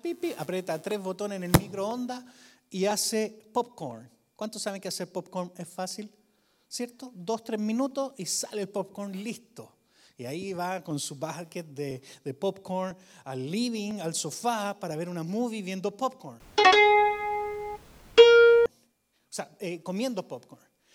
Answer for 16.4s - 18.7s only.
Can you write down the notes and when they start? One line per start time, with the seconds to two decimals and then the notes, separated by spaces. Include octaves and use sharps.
16.58 G#4
16.65 F#4
16.72 G#4
18.18 A#4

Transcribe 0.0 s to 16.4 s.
pipi, aprieta tres botones en el microondas y hace popcorn. ¿Cuántos saben que hacer popcorn es fácil? ¿Cierto? Dos, tres minutos y sale el popcorn listo. Y ahí va con su bucket de, popcorn al living, al sofá, para ver una movie viendo popcorn.